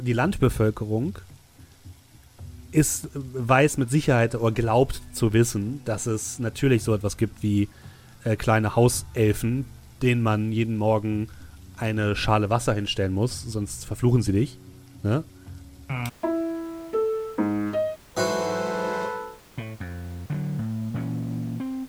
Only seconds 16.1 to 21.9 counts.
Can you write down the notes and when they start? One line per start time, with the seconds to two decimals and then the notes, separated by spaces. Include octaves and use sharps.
16.23 E4
16.93 A4
17.38 G#2
17.73 D#5
18.17 G#2 E3 F#3 F#4 A4 B4 C5
19.58 A2
19.80 F2
20.30 D3 E3 F#3
20.58 A2
20.94 A#2 E3 A3 C#4
21.60 C4